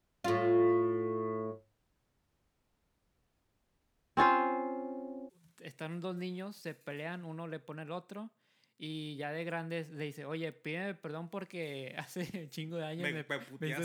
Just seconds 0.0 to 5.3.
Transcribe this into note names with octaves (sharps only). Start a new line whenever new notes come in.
A2 F4
C4 C#4 F4 C5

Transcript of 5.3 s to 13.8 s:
están dos niños, se pelean, uno le pone al otro y ya de grandes le dice, oye, pídeme perdón porque hace un chingo de años Me- me, me hizo puteaste".